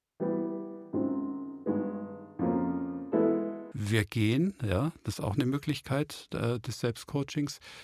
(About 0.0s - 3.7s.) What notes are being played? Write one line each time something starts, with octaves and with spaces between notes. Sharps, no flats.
E3 G3 B3
F#2 D#3 G#3 C4 F4
G2 D#3 G#3 B3
F2 C#3 F3 A#3 C#4
E3 G#3 B3 E4 A4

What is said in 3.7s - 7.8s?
Wir gehen, ja, das ist auch eine Möglichkeit äh, des Selbstcoachings.